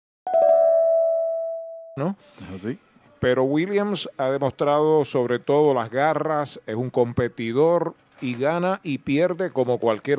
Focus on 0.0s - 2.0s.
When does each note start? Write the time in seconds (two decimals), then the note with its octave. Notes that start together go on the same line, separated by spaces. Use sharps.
0.27 F#5
0.34 E5
0.42 D5
0.49 E5